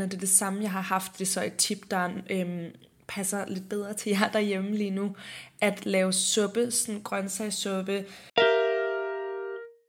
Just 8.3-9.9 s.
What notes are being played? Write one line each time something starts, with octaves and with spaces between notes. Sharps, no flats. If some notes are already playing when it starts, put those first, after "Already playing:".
G4 A#4 E5 F5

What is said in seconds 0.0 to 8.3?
Det er det samme, jeg har haft. Det er så et tip, der øhm, passer lidt bedre til jer derhjemme lige nu. At lave suppe, sådan grøntsagssuppe.